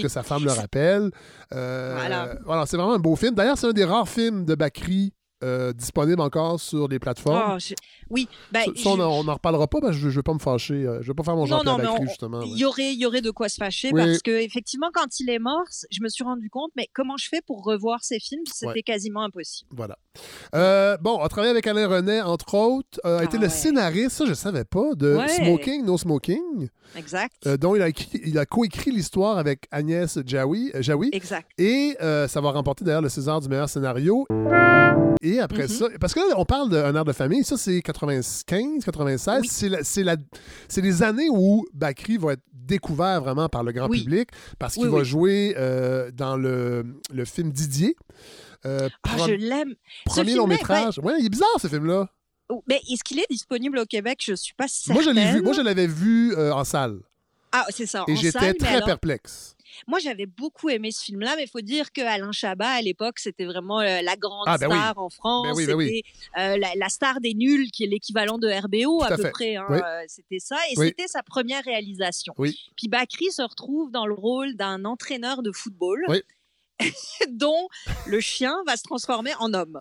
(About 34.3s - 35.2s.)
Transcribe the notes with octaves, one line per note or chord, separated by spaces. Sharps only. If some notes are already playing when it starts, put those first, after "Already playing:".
Already playing: A2 A3
D4
C3 C4 F4
D3 D4
E3 E4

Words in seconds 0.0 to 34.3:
que sa femme le rappelle. Euh, Voilà. voilà, c'est vraiment un beau film. D'ailleurs, c'est un des rares films de Bacri euh, disponible encore sur les plateformes. Oh, je- Oui, Ça, ça, on n'en reparlera pas je ne veux pas me fâcher. euh, Je veux pas faire mon Non, Jean-Pierre non, mais Bacri, on- justement. il ouais. y aurait, y aurait de quoi se fâcher Oui. parce que effectivement, quand il est mort, je me suis rendu compte, mais comment je fais pour revoir ces films? C'était Ouais. quasiment impossible. Voilà. Euh, bon, on a travaillé avec Alain Renet, entre autres. Euh, a Ah été le ouais. scénariste, ça, je ne savais pas, de. Smoking, No Smoking, Exact. dont il a, il a coécrit l'histoire avec Agnès Jaoui. Jaoui. Exact. Et ça va remporter d'ailleurs le César du meilleur scénario.